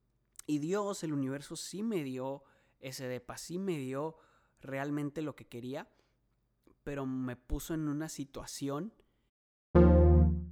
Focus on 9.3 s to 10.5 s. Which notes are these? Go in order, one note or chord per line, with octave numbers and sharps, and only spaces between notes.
D#2 F3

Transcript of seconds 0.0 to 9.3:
Y Dios, el universo, sí me dio ese depa, sí me dio realmente lo que quería, pero me puso en una situación